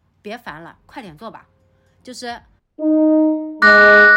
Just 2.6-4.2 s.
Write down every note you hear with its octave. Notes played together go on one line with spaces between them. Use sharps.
D#4
G#3 D6 F#6 A#6